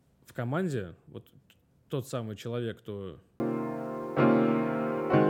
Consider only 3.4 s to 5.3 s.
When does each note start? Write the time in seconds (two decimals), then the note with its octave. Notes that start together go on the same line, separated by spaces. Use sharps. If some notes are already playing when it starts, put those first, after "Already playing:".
Already playing: C3 D#3 A#3 C#4 F4
4.16 C3 D#3 A#3 C#4 F4
5.10 D#3 G#3 C4 F#4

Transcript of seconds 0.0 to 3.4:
в команде вот тот самый человек, кто